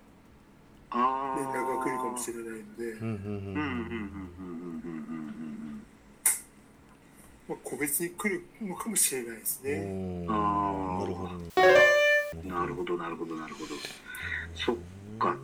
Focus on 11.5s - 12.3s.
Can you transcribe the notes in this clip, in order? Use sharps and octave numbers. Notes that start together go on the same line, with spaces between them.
F#4
C#5
C5
D5